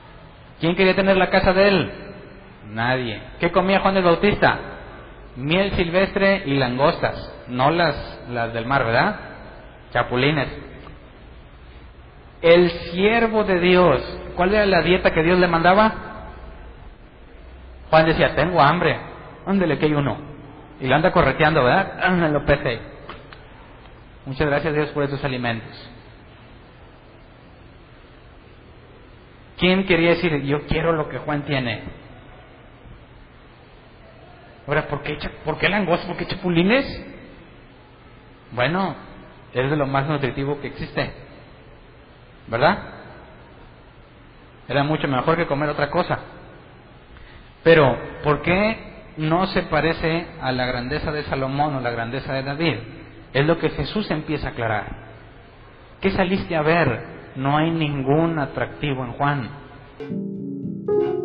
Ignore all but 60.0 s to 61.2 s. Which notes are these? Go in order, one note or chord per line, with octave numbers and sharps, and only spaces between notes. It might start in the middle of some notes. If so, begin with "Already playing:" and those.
Already playing: C#3 A4
E3 G3
C#3
E3 G3
C#3 G#4
F4
F#4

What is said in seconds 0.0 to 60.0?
¿Quién quería tener la casa de él? Nadie. ¿Qué comía Juan el Bautista? Miel silvestre y langostas, no las, las del mar, ¿verdad? Chapulines. El siervo de Dios, ¿cuál era la dieta que Dios le mandaba? Juan decía, tengo hambre, ándele que hay uno. Y lo anda correteando, ¿verdad? Ándale, pese. Muchas gracias Dios por estos alimentos. ¿Quién quería decir, yo quiero lo que Juan tiene? Ahora, ¿por qué, ¿por qué langostas? ¿Por qué chapulines? Bueno, es de lo más nutritivo que existe. ¿Verdad? Era mucho mejor que comer otra cosa. Pero, ¿por qué no se parece a la grandeza de Salomón o la grandeza de David? Es lo que Jesús empieza a aclarar. ¿Qué saliste a ver? no hay ningún atractivo en Juan.